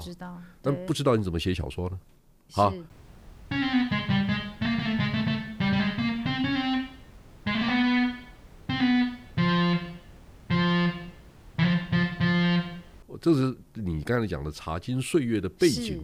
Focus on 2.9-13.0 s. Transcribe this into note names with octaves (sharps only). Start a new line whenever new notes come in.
C#4
C4
B3
G#3
G3
G#3
A3
A#3
A#3
A3
G#3
A3
A3
G3
G3
G#3
A#3
C4
C#4
C4
G#3
A3
A#3
B3
C4
B3
F3
F3
E3
F3
F3
F3